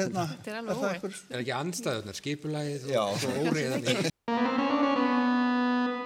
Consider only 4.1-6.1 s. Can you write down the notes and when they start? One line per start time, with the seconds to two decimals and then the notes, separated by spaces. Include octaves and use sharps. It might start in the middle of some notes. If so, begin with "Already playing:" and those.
4.28 A#3
4.37 B3
4.45 C4
4.58 C#4
4.70 D4
4.83 C#4
4.96 B3